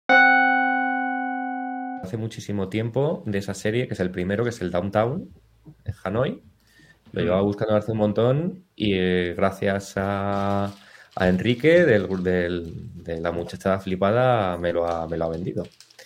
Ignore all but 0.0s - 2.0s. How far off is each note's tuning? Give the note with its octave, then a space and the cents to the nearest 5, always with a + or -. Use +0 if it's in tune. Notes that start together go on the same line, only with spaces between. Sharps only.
C4 +0 F#5 +0